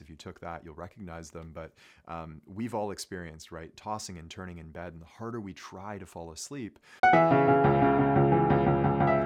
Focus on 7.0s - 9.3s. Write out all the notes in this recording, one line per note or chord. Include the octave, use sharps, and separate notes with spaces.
F#5
E3 E5
C#3
C#3
C#2
C#3
C#3
C#2
E3
C#2
C#2
C#2
C#2
E5